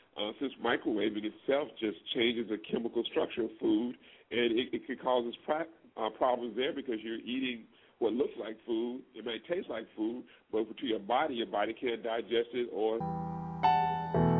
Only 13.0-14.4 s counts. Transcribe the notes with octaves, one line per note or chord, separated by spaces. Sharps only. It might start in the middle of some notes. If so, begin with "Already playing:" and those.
Already playing: E2 G3 B3 G5
F#5 A5
E2 B2 A3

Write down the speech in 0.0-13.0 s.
uh, since microwaving itself just changes the chemical structure of food, and it, it could cause us pra- uh, problems there because you're eating what looks like food. It may taste like food, but to your body, your body can't digest it or